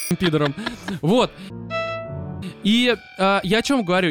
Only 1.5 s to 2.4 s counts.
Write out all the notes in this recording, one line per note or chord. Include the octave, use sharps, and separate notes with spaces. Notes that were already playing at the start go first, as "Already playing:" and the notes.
Already playing: A1 A2 F3 A#3
E5
F#1 F2 D3 F#3